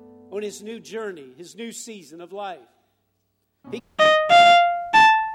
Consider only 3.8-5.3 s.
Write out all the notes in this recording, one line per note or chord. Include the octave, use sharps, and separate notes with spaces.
D#5
F5
A5